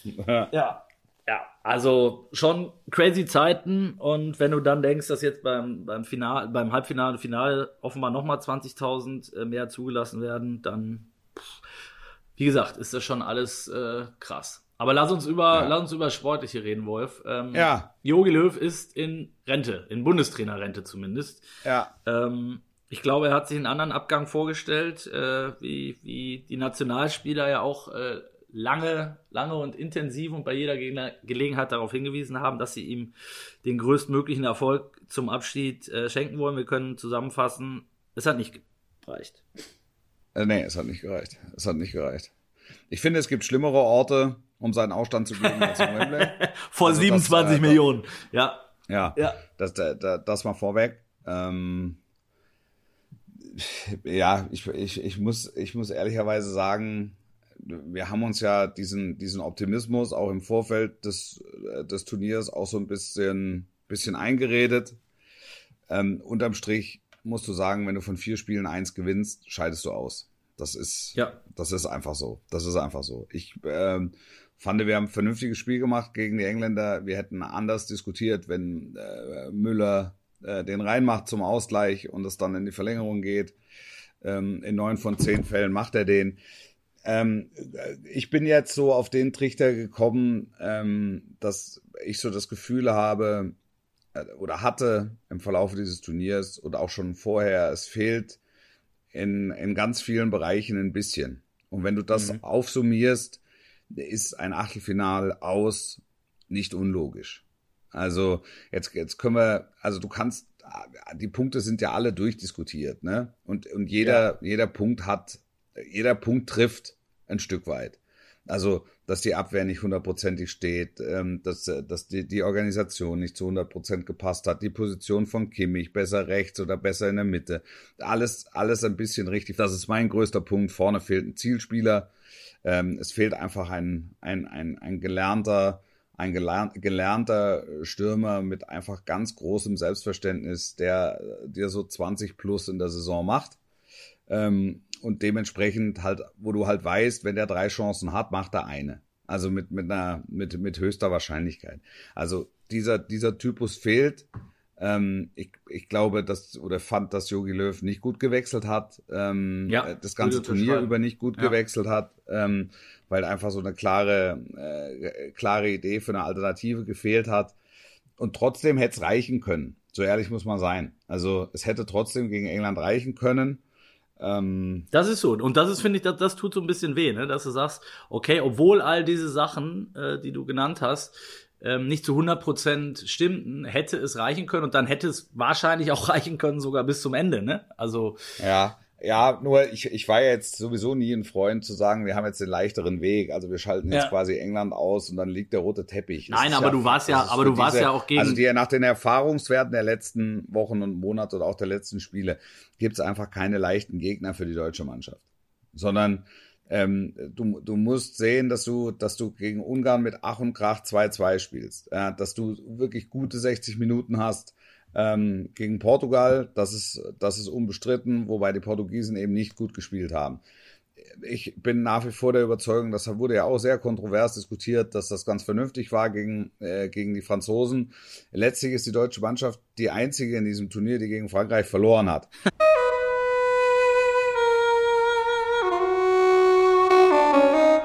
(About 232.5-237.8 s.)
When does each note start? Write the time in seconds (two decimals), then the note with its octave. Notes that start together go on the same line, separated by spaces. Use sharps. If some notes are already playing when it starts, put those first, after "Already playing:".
232.60 D#5
232.75 B4
232.91 B4
234.35 A#4
235.62 F#4
235.71 F4
235.80 F#4
236.90 F#4
237.11 D4
237.33 C#4
237.54 D#4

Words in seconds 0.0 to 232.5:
ja. Also schon crazy Zeiten und wenn du dann denkst, dass jetzt beim beim Final, beim Halbfinale, Finale offenbar nochmal 20.000 äh, mehr zugelassen werden, dann pff, wie gesagt, ist das schon alles äh, krass. Aber lass uns über ja. lass uns über sportliche reden, Wolf. Ähm, ja. Jogi Löw ist in Rente, in Bundestrainerrente zumindest. Ja. Ähm, ich glaube, er hat sich einen anderen Abgang vorgestellt, äh, wie wie die Nationalspieler ja auch äh, lange, lange und intensiv und bei jeder Gelegenheit darauf hingewiesen haben, dass sie ihm den größtmöglichen Erfolg zum Abschied äh, schenken wollen. Wir können zusammenfassen, es hat nicht gereicht. Äh, nee, es hat nicht gereicht. Es hat nicht gereicht. Ich finde, es gibt schlimmere Orte, um seinen Ausstand zu geben als in Wembley. Vor also 27 das, äh, Millionen, ja. Ja, ja. Das, das, das mal vorweg. Ähm, ja, ich, ich, ich, muss, ich muss ehrlicherweise sagen, wir haben uns ja diesen, diesen Optimismus auch im Vorfeld des, äh, des Turniers auch so ein bisschen, bisschen eingeredet. Ähm, unterm Strich musst du sagen, wenn du von vier Spielen eins gewinnst, scheidest du aus. Das ist, ja. das ist einfach so. Das ist einfach so. Ich ähm, fand, wir haben ein vernünftiges Spiel gemacht gegen die Engländer. Wir hätten anders diskutiert, wenn äh, Müller äh, den reinmacht zum Ausgleich und es dann in die Verlängerung geht. Ähm, in neun von zehn Fällen macht er den. Ähm, ich bin jetzt so auf den Trichter gekommen, ähm, dass ich so das Gefühl habe äh, oder hatte im Verlauf dieses Turniers oder auch schon vorher, es fehlt in, in ganz vielen Bereichen ein bisschen. Und wenn du das mhm. aufsummierst, ist ein Achtelfinal aus nicht unlogisch. Also jetzt, jetzt können wir, also du kannst, die Punkte sind ja alle durchdiskutiert, ne? Und, und jeder, ja. jeder Punkt hat jeder Punkt trifft ein Stück weit. Also, dass die Abwehr nicht hundertprozentig steht, ähm, dass, dass die, die Organisation nicht zu hundertprozent gepasst hat, die Position von Kimmich besser rechts oder besser in der Mitte. Alles, alles ein bisschen richtig. Das ist mein größter Punkt. Vorne fehlt ein Zielspieler. Ähm, es fehlt einfach ein, ein, ein, ein gelernter, ein gelernter Stürmer mit einfach ganz großem Selbstverständnis, der dir so 20 plus in der Saison macht. Ähm, und dementsprechend halt, wo du halt weißt, wenn der drei Chancen hat, macht er eine. Also mit, mit einer, mit, mit höchster Wahrscheinlichkeit. Also dieser, dieser Typus fehlt. Ähm, ich, ich glaube, dass, oder fand, dass Jogi Löw nicht gut gewechselt hat, ähm, ja, das ganze Turnier über nicht gut ja. gewechselt hat, ähm, weil einfach so eine klare, äh, klare Idee für eine Alternative gefehlt hat. Und trotzdem hätte es reichen können. So ehrlich muss man sein. Also es hätte trotzdem gegen England reichen können. Ähm, das ist so. Und das ist, finde ich, das, das tut so ein bisschen weh, ne? dass du sagst, okay, obwohl all diese Sachen, äh, die du genannt hast, ähm, nicht zu 100 Prozent stimmten, hätte es reichen können und dann hätte es wahrscheinlich auch reichen können sogar bis zum Ende, ne? Also ja, Ja, nur ich, ich war ja jetzt sowieso nie ein Freund zu sagen, wir haben jetzt den leichteren Weg. Also wir schalten jetzt ja. quasi England aus und dann liegt der rote Teppich. Das Nein, aber ja, du warst ja, aber du warst diese, ja auch gegen. Also die nach den Erfahrungswerten der letzten Wochen und Monate oder auch der letzten Spiele gibt es einfach keine leichten Gegner für die deutsche Mannschaft. Sondern ähm, du, du musst sehen, dass du, dass du gegen Ungarn mit Ach und Krach 2-2 spielst. Ja, dass du wirklich gute 60 Minuten hast ähm, gegen Portugal, das ist, das ist unbestritten, wobei die Portugiesen eben nicht gut gespielt haben. Ich bin nach wie vor der Überzeugung, das wurde ja auch sehr kontrovers diskutiert, dass das ganz vernünftig war gegen, äh, gegen die Franzosen. Letztlich ist die deutsche Mannschaft die einzige in diesem Turnier, die gegen Frankreich verloren hat.